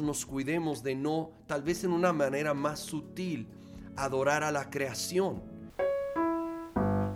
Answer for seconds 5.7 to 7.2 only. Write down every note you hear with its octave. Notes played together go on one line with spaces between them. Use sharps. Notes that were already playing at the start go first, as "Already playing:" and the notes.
C#5
E4
G1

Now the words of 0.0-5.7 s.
nos cuidemos de no, tal vez en una manera más sutil, adorar a la creación